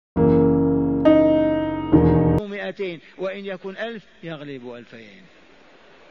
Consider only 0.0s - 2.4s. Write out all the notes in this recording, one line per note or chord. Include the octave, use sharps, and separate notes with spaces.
F#1 F#2 C#3 E3 A#3
D#4
E1 D#2 D#3